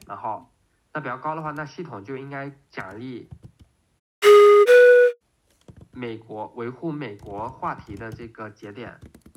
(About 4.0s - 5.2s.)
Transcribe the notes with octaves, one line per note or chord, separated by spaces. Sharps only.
G#4
B4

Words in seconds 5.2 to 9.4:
美国维护美国话题的这个节点，